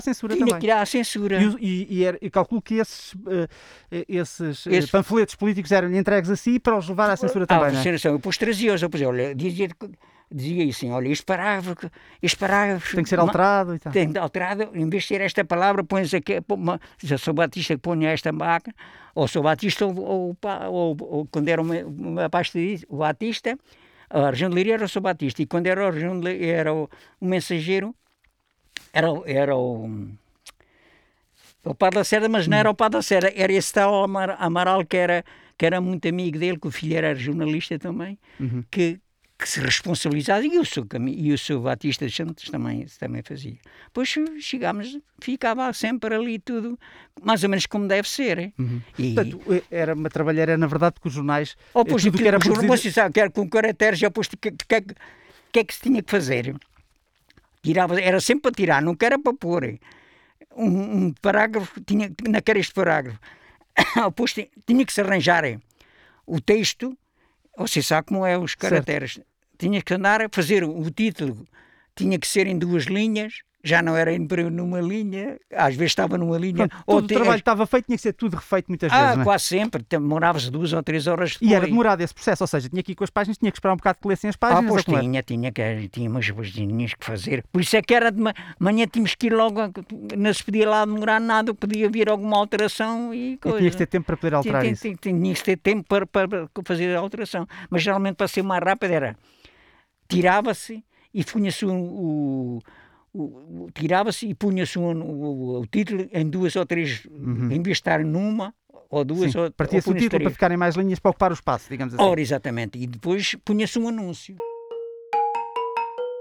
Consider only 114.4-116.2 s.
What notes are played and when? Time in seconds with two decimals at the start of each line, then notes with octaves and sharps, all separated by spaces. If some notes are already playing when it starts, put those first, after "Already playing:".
Already playing: A#4 A#5
114.71 A#4
115.13 A#4 G#5
115.35 A#5
115.56 A#4 B5
115.77 A#5
115.98 B4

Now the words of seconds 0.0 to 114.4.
censura tinha também. que ir à censura. E, e, e, era, e calculo que esses, uh, esses uh, panfletos políticos eram entregues a si para os levar à censura também, à é? Eu pus trazia-os, eu pus, olha, dizia dizia assim, olha, este parágrafo, este parágrafo... Tem que ser alterado e tal. Tem que ser alterado, em vez de ser esta palavra, pões aqui, se eu sou Batista, ponha esta máquina, ou sou Batista, ou, ou, ou, ou quando era uma, uma o Batista, a região de Leiria era o São Batista, e quando era a região de Leiria, era o, o mensageiro, era, era o... O Padre da Serra, mas não era o Padre da Serra, era esse tal Amaral que era, que era muito amigo dele, que o filho era jornalista também, uhum. que, que se responsabilizava, e o seu, e o seu Batista de Santos também, também fazia. Depois chegámos, ficava sempre ali tudo, mais ou menos como deve ser. Uhum. E... Portanto, era uma trabalheira, na verdade, porque os jornais... Oh, pois, tudo que era produzido... Sabe, que era com caracteres, já posto, que, que, que, que é que se tinha que fazer? Tirava, era sempre para tirar, nunca era para pôr. Um, um parágrafo, tinha, naquele este parágrafo, depois tinha que se arranjar o texto, você sabe como é os caracteres. Certo tinha que andar a fazer o título, tinha que ser em duas linhas, já não era numa linha, às vezes estava numa linha. Pronto, todo o trabalho que estava feito tinha que ser tudo refeito muitas ah, vezes. Ah, quase sempre, demorava-se duas ou três horas depois. E era demorado esse processo, ou seja, tinha que ir com as páginas, tinha que esperar um bocado que lessem as páginas. Ah, pois tinha, tinha, que, tinha umas coisinhas que fazer. Por isso é que era de manhã tínhamos que ir logo, não se podia lá demorar nada, podia vir alguma alteração e coisa. E tinha que ter tempo para poder alterar tinha, isso. Tinha, tinha que ter tempo para, para fazer a alteração. Mas geralmente para ser mais rápido era tirava-se e punha-se o, o, o tirava-se e punha-se o, o, título em duas ou três, uhum. em vez de estar numa ou duas Sim, ou partia-se o título para ficarem mais linhas para ocupar o espaço, digamos assim. Ora, exatamente, e depois punha-se um anúncio.